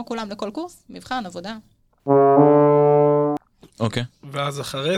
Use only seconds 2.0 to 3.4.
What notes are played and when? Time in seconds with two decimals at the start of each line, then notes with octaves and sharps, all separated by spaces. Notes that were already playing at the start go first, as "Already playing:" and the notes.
2.08 C#3
2.37 D3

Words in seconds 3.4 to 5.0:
אוקיי. ואז אחרי